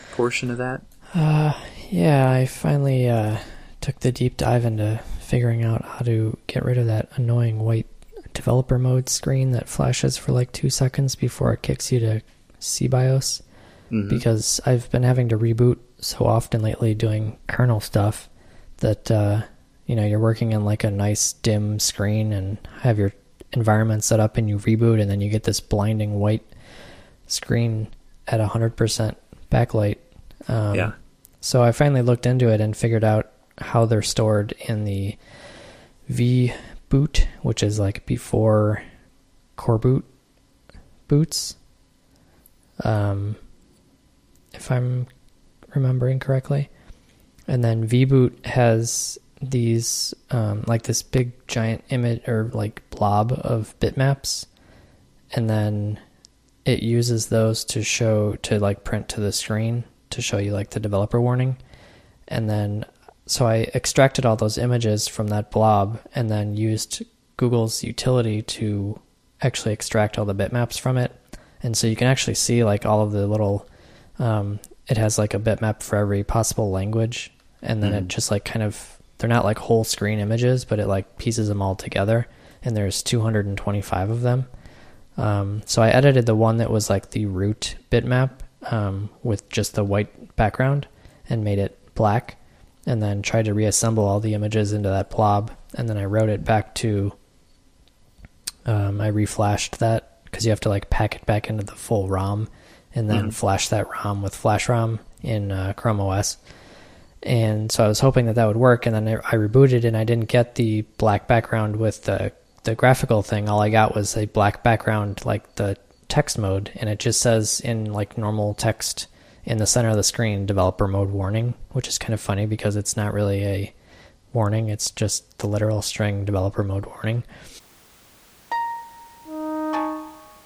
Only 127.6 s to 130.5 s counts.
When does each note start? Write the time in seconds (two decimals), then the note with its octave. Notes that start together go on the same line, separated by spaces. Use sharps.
128.52 A#5
129.28 D#4
129.73 G#5 A5 C#6